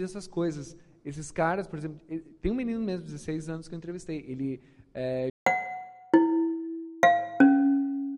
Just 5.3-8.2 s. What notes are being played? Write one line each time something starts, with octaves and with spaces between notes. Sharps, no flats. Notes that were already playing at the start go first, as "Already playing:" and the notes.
F#5
E4
F5
C#4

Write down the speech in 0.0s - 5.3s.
essas coisas. Esses caras, por exemplo, tem um menino mesmo de 16 anos que eu entrevistei. Ele é,